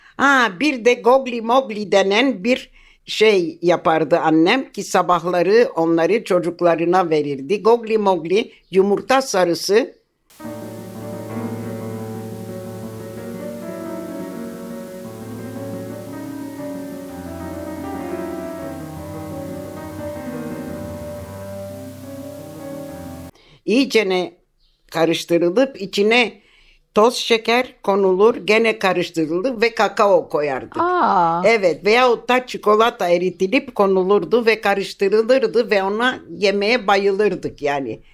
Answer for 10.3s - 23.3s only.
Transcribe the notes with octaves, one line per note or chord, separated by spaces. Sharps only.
D#4
A2 D4
F#3
F#3
A2
D4
F#3 D#4
A2 A#3
B3
F#3
A3
F#3
A2
A2
F#3
F#3
F#3
A2
A2
F#3
F#3 A#3
F#3
D4
F#3
E4
F#3
E4
F#3 D#4
F#3
C#4
F#3
A#3
F#3
F#3
F#3
F#3
A2
A2 C4
B3
F#3 C4
A2 C#4
F#3
F#3 D4
C#3
D#4
C#3
F#3
C#3 D4
F#3
F#3
F2
F2 E4
F#3 D#4
D4
F2
D#4
C#3
G4
F#3 F#4
F4
F#3 E4
D#4
F2
E4
F2
C#4
D#3 C4
D#3
G2
D#3
F#3 C#4
F#3
D4
D#3
D#4
G2
G2 D4
D#3 C4
B3
D#3 A#3
F#3 C4
G2
G2
G2
G2
G3
G3
C3
C3
C3 C#4
G3
D#3
D#3
C#4
G3 D4
F2
C3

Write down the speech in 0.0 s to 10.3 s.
Ha bir de gogli mogli denen bir şey yapardı annem ki sabahları onları çocuklarına verirdi. Gogli mogli yumurta sarısı